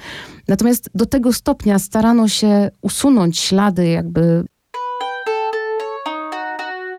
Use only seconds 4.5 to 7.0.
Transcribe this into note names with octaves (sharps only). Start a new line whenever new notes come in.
B4
G5
A4
A4
C#5
D#4
F#4
F#4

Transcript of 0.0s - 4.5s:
Natomiast do tego stopnia starano się usunąć ślady, jakby